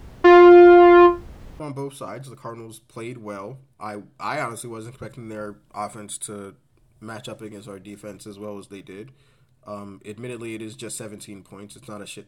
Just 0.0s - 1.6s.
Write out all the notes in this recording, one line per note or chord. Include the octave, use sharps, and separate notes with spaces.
F4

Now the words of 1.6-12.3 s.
on both sides. The Cardinals played well. I I honestly wasn't expecting their offense to match up against our defense as well as they did. Um, admittedly, it is just 17 points. It's not a shit